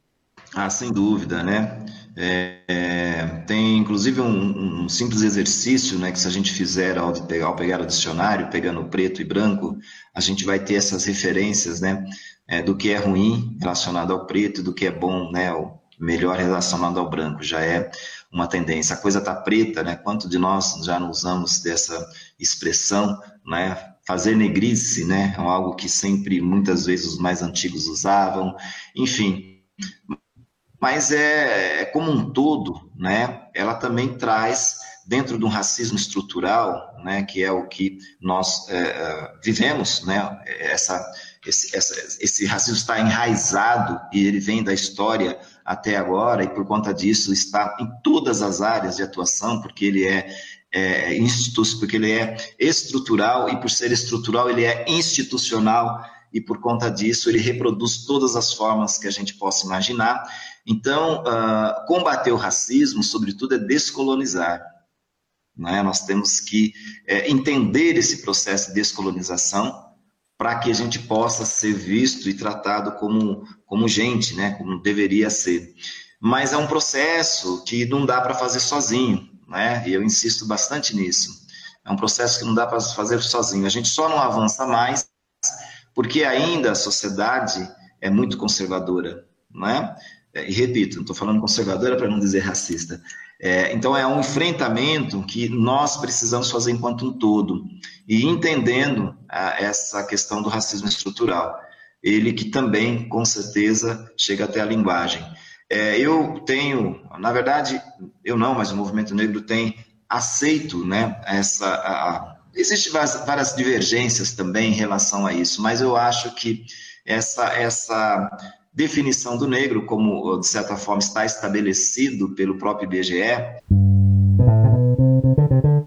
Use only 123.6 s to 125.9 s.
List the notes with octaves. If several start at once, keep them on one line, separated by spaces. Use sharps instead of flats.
G2
B2
A2
C3
B2
C3
C3
D3
C3
D3